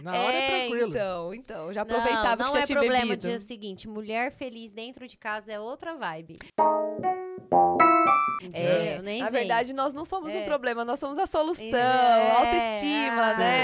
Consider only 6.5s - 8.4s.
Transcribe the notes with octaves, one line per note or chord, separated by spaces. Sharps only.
A3 D#4 G#4
F#4
F2
E4 F4 E6 B6 C#7
G5 D6